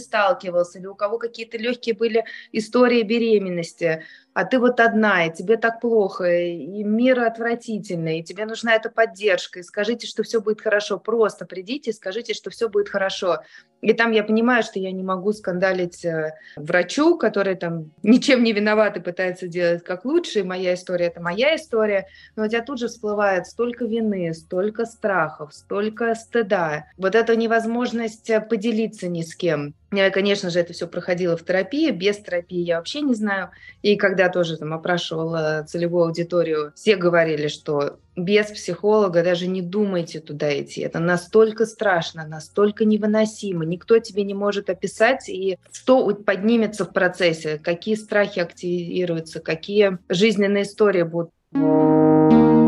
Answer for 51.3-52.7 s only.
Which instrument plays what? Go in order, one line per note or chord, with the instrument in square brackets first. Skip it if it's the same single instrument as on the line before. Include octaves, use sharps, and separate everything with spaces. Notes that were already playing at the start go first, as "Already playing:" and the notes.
[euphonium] D#3 [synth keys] C#4
[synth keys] C4
A#3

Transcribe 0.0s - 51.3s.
сталкивался, или у кого какие-то легкие были истории беременности, а ты вот одна, и тебе так плохо, и мир отвратительный, и тебе нужна эта поддержка, и скажите, что все будет хорошо. Просто придите и скажите, что все будет хорошо. И там я понимаю, что я не могу скандалить э, врачу, который там ничем не виноват и пытается делать как лучше, и моя история– это моя история, но у тебя тут же всплывает столько вины, столько страхов, столько стыда. Вот эта невозможность э, поделиться ни с кем. Я, конечно же, это все проходило в терапии. Без терапии я вообще не знаю. И когда тоже там опрашивала целевую аудиторию, все говорили, что без психолога даже не думайте туда идти. Это настолько страшно, настолько невыносимо. Никто тебе не может описать, и что поднимется в процессе, какие страхи активируются, какие жизненные истории будут